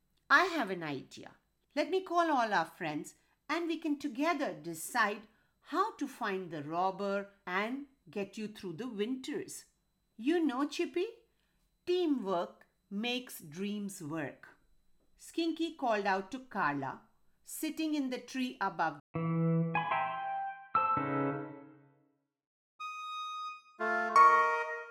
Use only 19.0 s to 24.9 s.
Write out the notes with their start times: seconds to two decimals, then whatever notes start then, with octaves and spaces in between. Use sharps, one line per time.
19.15 E3
19.75 G#5 B5
19.91 E5 G5 A#5 C6
20.06 G5
20.75 C5 A5 E6
20.97 C#3 C#4 D#4 A4 B4
22.80 D#6
23.80 A3 F4
24.16 A#4 D#5 C#6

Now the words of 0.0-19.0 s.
I have an idea. Let me call all our friends and we can together decide how to find the robber and get you through the winters. You know, Chippy, teamwork makes dreams work. Skinky called out to Carla, sitting in the tree above